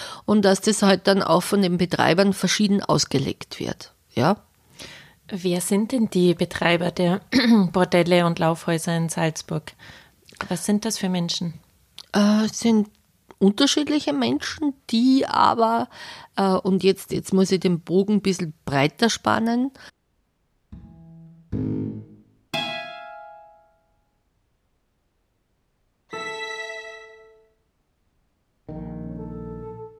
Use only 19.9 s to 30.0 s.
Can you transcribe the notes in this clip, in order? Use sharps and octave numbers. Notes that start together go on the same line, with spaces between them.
E3
G#1 A2
E5 F5 G#5
A4 E5 B6
A#1 D#3
C#4
A4